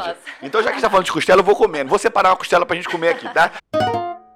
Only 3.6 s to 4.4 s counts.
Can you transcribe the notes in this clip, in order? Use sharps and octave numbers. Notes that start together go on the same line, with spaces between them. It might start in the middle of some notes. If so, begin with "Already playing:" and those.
D#4
F#5
A#4
F4